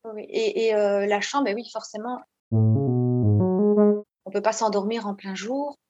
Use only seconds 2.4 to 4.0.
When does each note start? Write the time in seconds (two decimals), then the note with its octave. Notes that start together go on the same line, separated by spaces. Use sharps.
2.51 A2
2.75 C#3
2.87 B2
3.23 G#2
3.40 F#3
3.59 G#3
3.76 G#3